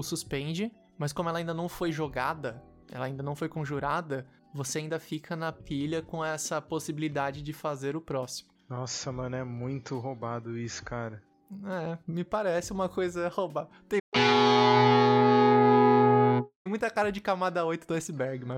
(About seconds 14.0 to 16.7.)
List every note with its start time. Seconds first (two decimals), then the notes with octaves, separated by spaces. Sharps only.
14.16 B2 G#4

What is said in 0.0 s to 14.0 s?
suspende, mas como ela ainda não foi jogada, ela ainda não foi conjurada, você ainda fica na pilha com essa possibilidade de fazer o próximo. Nossa, mano, é muito roubado isso, cara. É, me parece uma coisa roubar. Tem